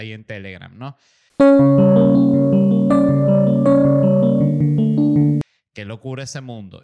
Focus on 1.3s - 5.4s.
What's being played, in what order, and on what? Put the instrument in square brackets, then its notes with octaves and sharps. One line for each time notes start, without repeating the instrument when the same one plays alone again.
[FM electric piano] C#4 C#5
C#3
G3
A#3
C#4
C#3
G3
A#3
C#4 D5
C#3
G3
A#3
C#4 C#5
C#3
G3
A#3
D3
D3
A3
D4
D3